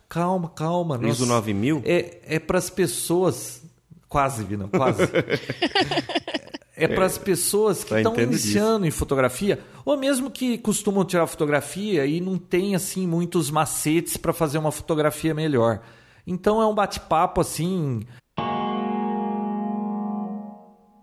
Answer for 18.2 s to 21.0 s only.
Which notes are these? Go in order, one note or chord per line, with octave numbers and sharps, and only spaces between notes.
F#3 G#3 A#3 C#6